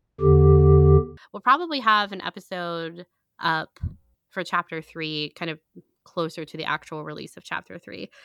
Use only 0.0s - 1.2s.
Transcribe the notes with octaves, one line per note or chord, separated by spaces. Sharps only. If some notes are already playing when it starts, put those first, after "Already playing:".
E2 D3 G4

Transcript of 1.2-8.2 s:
We'll probably have an episode up for chapter three, kind of closer to the actual release of chapter three.